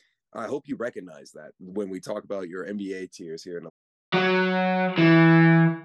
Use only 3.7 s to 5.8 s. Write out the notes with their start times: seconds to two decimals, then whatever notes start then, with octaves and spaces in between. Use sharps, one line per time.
4.13 F#3
4.98 E3